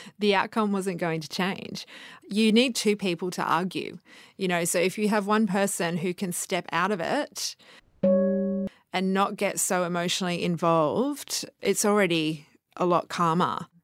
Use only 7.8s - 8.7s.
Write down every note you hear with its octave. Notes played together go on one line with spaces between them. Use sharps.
G3 C#5